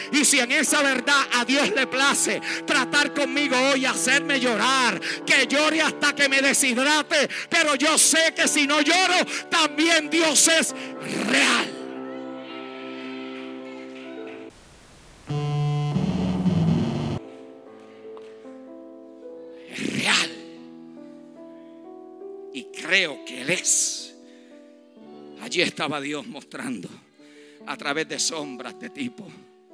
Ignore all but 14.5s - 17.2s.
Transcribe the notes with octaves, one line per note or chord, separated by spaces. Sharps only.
D3
D#1 A1 F#3 G3
F#1 G#2 E3 F#3
D2 G2 A#2